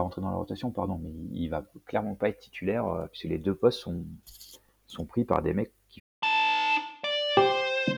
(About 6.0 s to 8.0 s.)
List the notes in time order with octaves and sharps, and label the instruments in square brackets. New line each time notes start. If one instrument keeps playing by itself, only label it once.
[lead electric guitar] D#4 A5
D5
[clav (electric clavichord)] G4 [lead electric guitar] C5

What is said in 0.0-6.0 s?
rentrer dans la rotation, pardon, mais il, va clairement pas être titulaire euh, puisque les deux postes sont sont pris par des mecs qui